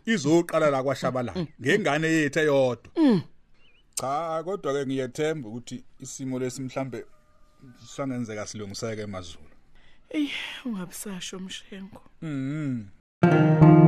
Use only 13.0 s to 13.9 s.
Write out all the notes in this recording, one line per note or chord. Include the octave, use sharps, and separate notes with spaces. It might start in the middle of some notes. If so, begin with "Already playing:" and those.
F3
D#3
D#3 F3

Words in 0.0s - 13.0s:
Izoqala la kwashabalala. Ngengane yethu eyodwa. Cha kodwa ke ngiyethemba ukuthi isimo lesi mhlambe sangenzeka silungiseke emazulu eyi ungabusasho mshengo